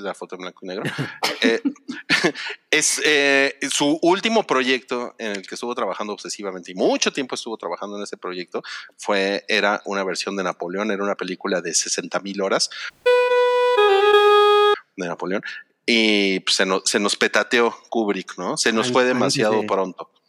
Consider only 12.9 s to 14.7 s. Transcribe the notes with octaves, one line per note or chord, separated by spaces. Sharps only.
B4
B4
G#4
G4
G#4
G#4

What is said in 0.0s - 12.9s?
de la foto en blanco y negro. eh, es eh, su último proyecto en el que estuvo trabajando obsesivamente y mucho tiempo estuvo trabajando en ese proyecto fue, era una versión de Napoleón, era una película de 60 mil horas